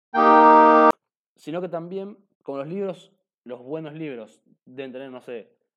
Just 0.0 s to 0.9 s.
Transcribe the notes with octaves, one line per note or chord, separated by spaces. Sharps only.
A#3 D#4 G4 G5